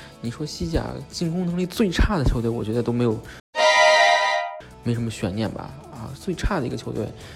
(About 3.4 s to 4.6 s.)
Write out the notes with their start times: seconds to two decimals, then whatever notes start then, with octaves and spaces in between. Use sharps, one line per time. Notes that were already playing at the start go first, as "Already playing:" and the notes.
3.57 D#5 F5 G5 A#5 B5 B6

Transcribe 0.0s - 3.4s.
你说西甲进攻能力最差的球队，我觉得都没有